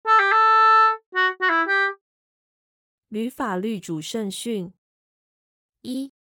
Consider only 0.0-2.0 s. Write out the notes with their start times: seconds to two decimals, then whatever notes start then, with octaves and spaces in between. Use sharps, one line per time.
0.07 A4
0.19 G4
0.32 A4
1.15 F#4
1.41 F#4
1.49 E4
1.67 G4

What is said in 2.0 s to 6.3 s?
履法律主圣训：一、